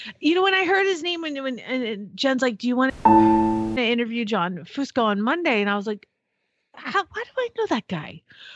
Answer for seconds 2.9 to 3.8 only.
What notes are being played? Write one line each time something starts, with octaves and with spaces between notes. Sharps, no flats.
A2 A5